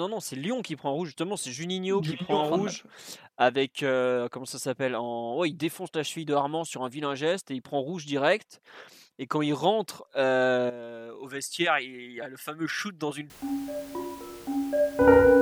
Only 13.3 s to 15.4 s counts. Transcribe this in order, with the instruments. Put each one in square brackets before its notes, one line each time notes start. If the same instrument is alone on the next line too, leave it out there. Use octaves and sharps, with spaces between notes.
[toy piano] C#4
D5
F4
A#4
C#4
D5
[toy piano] C#4 [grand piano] B4
[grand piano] A#4
B4
[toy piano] C#4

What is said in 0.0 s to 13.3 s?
Non, non, c'est Lyon qui prend un rouge, justement. C'est Juninho qui prend un rouge avec. comment ça s'appelle en... Ouais, il défonce la cheville de Armand sur un vilain geste et il prend rouge direct. Et quand il rentre euh, au vestiaire, il y a le fameux shoot dans une